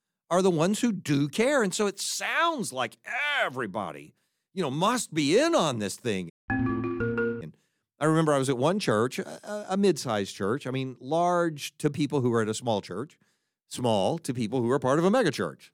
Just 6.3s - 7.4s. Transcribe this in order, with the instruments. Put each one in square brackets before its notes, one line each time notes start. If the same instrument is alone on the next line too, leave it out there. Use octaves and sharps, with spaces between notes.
[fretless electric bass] A2 [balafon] C4
[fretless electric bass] A#2
[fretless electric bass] A2 [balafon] F4
[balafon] F4
[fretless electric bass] A#2 [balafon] A#4
[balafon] A#4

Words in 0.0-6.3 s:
are the ones who do care. And so it sounds like everybody, you know, must be in on this thing.